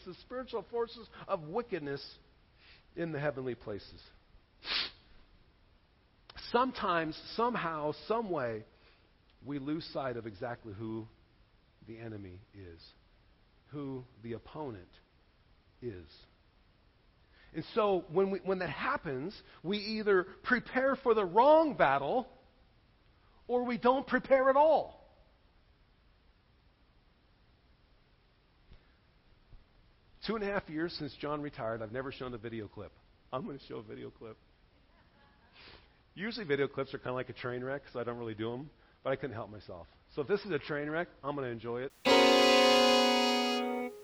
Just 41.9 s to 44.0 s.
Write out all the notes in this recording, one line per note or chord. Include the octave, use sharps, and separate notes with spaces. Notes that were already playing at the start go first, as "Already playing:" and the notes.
B3 C#4 F#4 G#4 A#4 C5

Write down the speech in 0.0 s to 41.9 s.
the spiritual forces of wickedness in the heavenly places. Sometimes, somehow, some way, we lose sight of exactly who the enemy is, who the opponent is. And so when, we, when that happens, we either prepare for the wrong battle or we don't prepare at all. Two and a half years since John retired, I've never shown a video clip. I'm going to show a video clip. Usually, video clips are kind of like a train wreck, so I don't really do them, but I couldn't help myself. So, if this is a train wreck, I'm going to enjoy it.